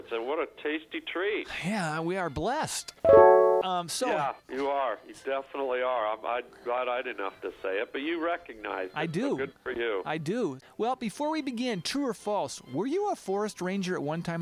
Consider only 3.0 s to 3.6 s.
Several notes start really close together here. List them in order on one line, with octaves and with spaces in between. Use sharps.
E5 C#5 A4 F#4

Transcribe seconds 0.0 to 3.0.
It's a what a tasty treat. Yeah, we are blessed.